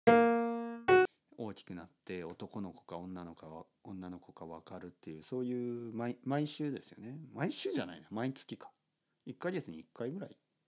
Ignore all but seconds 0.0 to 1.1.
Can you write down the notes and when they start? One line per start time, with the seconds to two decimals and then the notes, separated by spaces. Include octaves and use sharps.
0.07 A#3
0.88 F#4